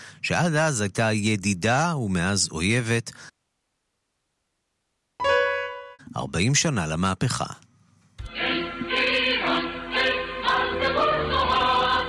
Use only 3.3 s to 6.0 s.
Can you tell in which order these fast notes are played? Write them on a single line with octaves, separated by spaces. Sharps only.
B5 C#5 B4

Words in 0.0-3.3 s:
שעד אז הייתה ידידה ומאז אויבת,